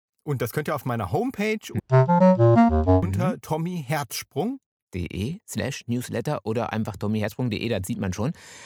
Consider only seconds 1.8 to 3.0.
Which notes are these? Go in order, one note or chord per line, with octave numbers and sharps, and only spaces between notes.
C3
F3
F#3
A#2
A#3
D#2
F#2